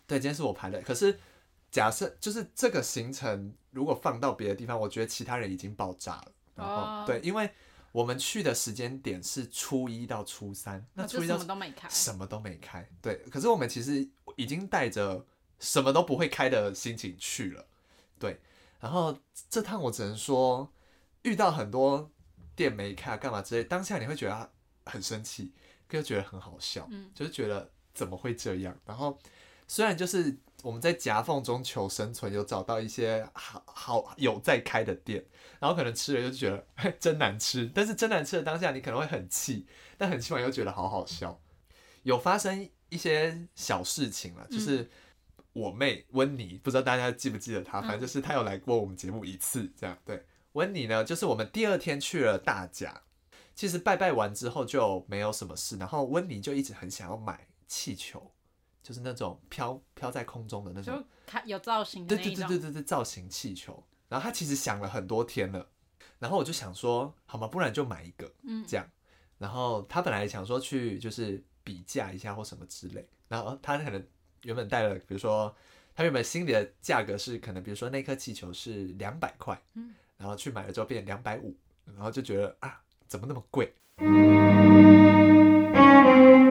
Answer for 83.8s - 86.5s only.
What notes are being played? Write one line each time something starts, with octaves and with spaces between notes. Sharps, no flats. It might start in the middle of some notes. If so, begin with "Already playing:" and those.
G#2 E3 G3 A#3 D#4
C#4
C4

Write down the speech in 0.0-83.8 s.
对，今天是我排的，可是。假设就是这个行程，如果放到别的地方，我觉得其他人已经爆炸了。然后，oh. 对，因为我们去的时间点是初一到初三，那初一到什么都没开，什么都没开。对，可是我们其实已经带着什么都不会开的心情去了。对，然后这趟我只能说遇到很多店没开，干嘛之类，当下你会觉得很生气，又觉得很好笑，嗯，就是觉得怎么会这样？然后虽然就是。我们在夹缝中求生存，有找到一些好好有在开的店，然后可能吃了就觉得 真难吃，但是真难吃的当下你可能会很气，但很气完又觉得好好笑。有发生一些小事情了，就是我妹温妮，不知道大家记不记得她，反正就是她有来过我们节目一次，这样对。温妮呢，就是我们第二天去了大甲，其实拜拜完之后就没有什么事，然后温妮就一直很想要买气球。就是那种飘飘在空中的那种，就它有造型的那种。对对对对对，造型气球。然后他其实想了很多天了，然后我就想说，好吗？不然就买一个，嗯，这样。然后他本来想说去就是比价一下或什么之类。然后他可能原本带了，比如说他原本心里的价格是可能，比如说那颗气球是两百块，嗯，然后去买了之后变两百五，然后就觉得啊，怎么那么贵？